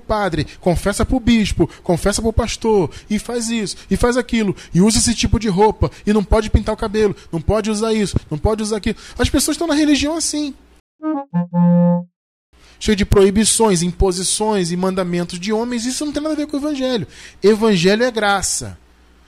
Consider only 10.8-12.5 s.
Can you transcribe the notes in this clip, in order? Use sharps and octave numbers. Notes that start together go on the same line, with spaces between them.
D#4
C#4
F3
F3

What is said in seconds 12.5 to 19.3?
Cheio de proibições, imposições e mandamentos de homens, isso não tem nada a ver com o Evangelho. Evangelho é graça.